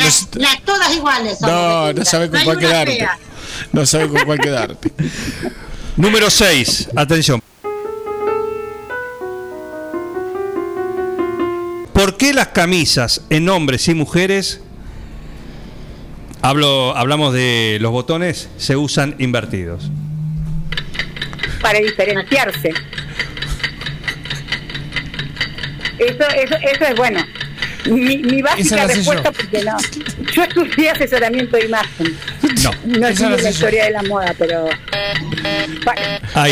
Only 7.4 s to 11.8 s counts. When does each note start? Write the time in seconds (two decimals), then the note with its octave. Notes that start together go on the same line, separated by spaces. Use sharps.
7.64 G#4
7.85 A4
8.06 G#4
8.20 G#4
8.27 A4
8.90 B4
9.21 F#4
9.51 D#4
9.73 D#4
9.94 F4
10.14 F#4
10.35 G4
10.56 F4
10.77 F#4
10.97 F#4
11.19 F4
11.40 F4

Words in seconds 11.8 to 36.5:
¿Por qué las camisas en hombres y mujeres, hablo, hablamos de los botones, se usan invertidos? para diferenciarse. Eso, eso, eso es bueno. Mi, mi básica respuesta, yo. porque no. Yo estudié asesoramiento de imagen. No. No estudié la yo. historia de la moda, pero. Ahí